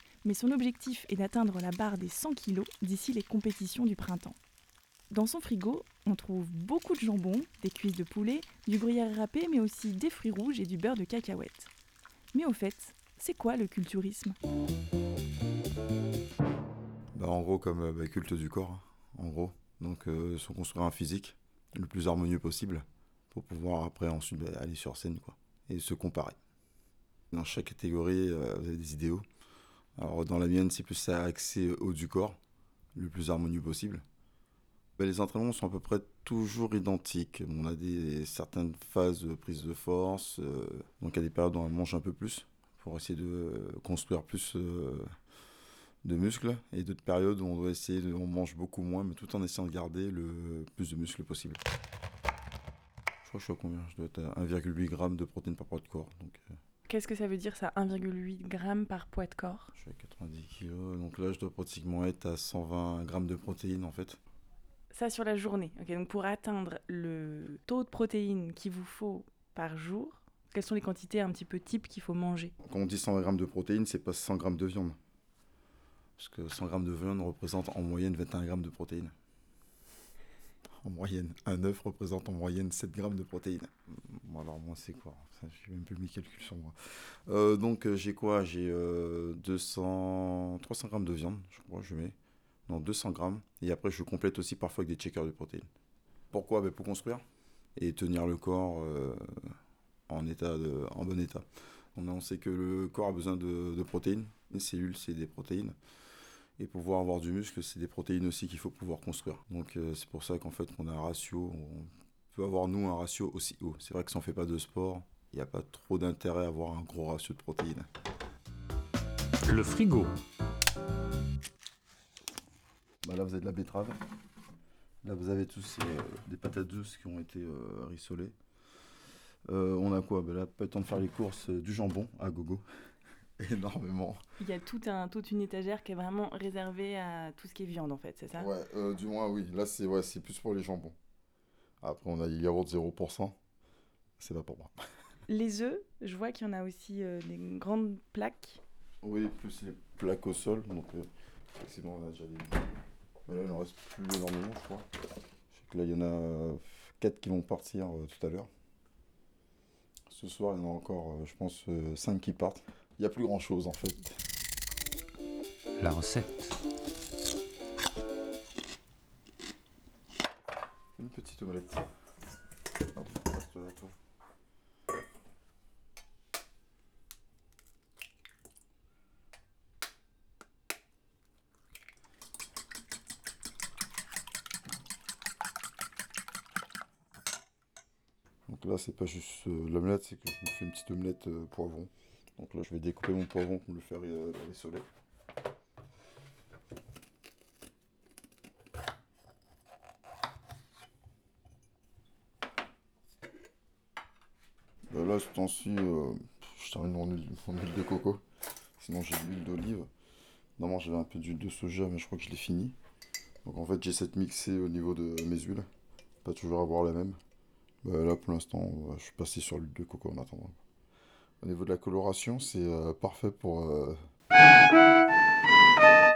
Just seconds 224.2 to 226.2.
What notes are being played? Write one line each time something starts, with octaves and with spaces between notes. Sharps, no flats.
F#5 G#5
E4 F#5
A5
B5
D#5 A5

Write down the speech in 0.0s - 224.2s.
mais son objectif est d'atteindre la barre des 100 kg d'ici les compétitions du printemps. Dans son frigo, on trouve beaucoup de jambon, des cuisses de poulet, du gruyère râpé, mais aussi des fruits rouges et du beurre de cacahuète. Mais au fait, c'est quoi le culturisme? Bah, en gros, comme euh, bah, culte du corps, hein, en gros. Donc, euh, se construire un physique le plus harmonieux possible pour pouvoir après ensuite bah, aller sur scène quoi, et se comparer. Dans chaque catégorie, euh, vous avez des idéaux. Alors, dans la mienne, c'est plus axé haut du corps, le plus harmonieux possible. Bah, les entraînements sont à peu près toujours identiques. On a des, certaines phases de prise de force, euh, donc il y a des périodes où on mange un peu plus pour essayer de euh, construire plus euh, de muscles et d'autres périodes où on doit essayer de, on mange beaucoup moins mais tout en essayant de garder le plus de muscles possible. Je crois que je suis à combien? Je dois être à 1,8 g de protéines par poids de corps. Donc euh, Qu'est-ce que ça veut dire ça 1,8 g par poids de corps? je suis à 90 kg. Donc là je dois pratiquement être à 120 g de protéines en fait. Ça sur la journée. Ok, donc pour atteindre le taux de protéines qu'il vous faut par jour, quelles sont les quantités un petit peu types qu'il faut manger? Quand on dit 120 g de protéines, c'est pas 100 g de viande. Parce que 100 g de viande représente en moyenne 21 g de protéines. En moyenne. Un œuf représente en moyenne 7 g de protéines. Bon, alors moi c'est quoi? Je même plus mes calculs sur moi. Euh, donc euh, j'ai quoi? J'ai euh, 200... 300 g de viande, je crois, je mets. Non, 200 g. Et après je complète aussi parfois avec des checkers de protéines. Pourquoi? Ben, Pour construire et tenir le corps euh, en, état en bon état. On, sait que le corps a besoin de protéines. Les cellules, c'est des protéines. Et pour pouvoir avoir du muscle, c'est des protéines aussi qu'il faut pouvoir construire. Donc euh, c'est pour ça qu'en fait, on a un ratio. On peut avoir, nous, un ratio aussi haut. C'est vrai que si on fait pas de sport, il n'y a pas trop d'intérêt à avoir un gros ratio de protéines. le frigo, Bah là, vous avez de la betterave. Là, vous avez tous euh, des patates douces qui ont été euh, rissolées. On a quoi? Bah Là, pas le temps de faire les courses, du jambon à gogo. Énormément. Il y a tout un, toute une étagère qui est vraiment réservée à tout ce qui est viande en fait, c'est ça? Ouais, euh, du moins, oui. Là, c'est ouais, c'est plus pour les jambons. Après, on a les yaourts 0%. C'est pas pour moi. Les œufs, je vois qu'il y en a aussi euh, des grandes plaques. Oui, plus les plaques au sol. Donc, euh, effectivement, on a déjà des. Mais là, il en reste plus énormément, je crois. Je sais que là, il y en a 4 qui vont partir euh, tout à l'heure. Ce soir, il y en a encore, euh, je pense, 5 qui partent. Il n'y a plus grand chose en fait. la recette, Une petite omelette. Hop, là, toi. Donc là, c'est pas juste euh, l'omelette, c'est que je me fais une petite omelette euh, poivron. Donc là, je vais découper mon poivron pour le faire euh. Bah là, ce temps-ci, euh, je termine mon huile, de coco. Sinon, j'ai de l'huile d'olive. Normalement, j'avais un peu d'huile de soja, mais je crois que je l'ai fini. Donc en fait, j'essaie de mixer au niveau de mes huiles. Pas toujours avoir la même. Bah, là, pour l'instant, je suis passé sur l'huile de coco en attendant. Au niveau de la coloration, c'est euh, parfait pour, euh,